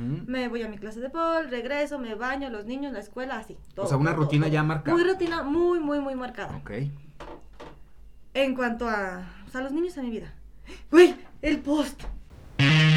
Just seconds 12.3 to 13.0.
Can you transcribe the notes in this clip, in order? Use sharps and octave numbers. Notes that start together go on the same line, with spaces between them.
C#3
D#3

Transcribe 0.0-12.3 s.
me voy a mi clase de pol, regreso, me baño, los niños, la escuela, así. Todo, o sea, una rutina ya marcada. Muy rutina, muy, muy, muy marcada. Ok. En cuanto a, o sea, los niños en mi vida. Güey, el post.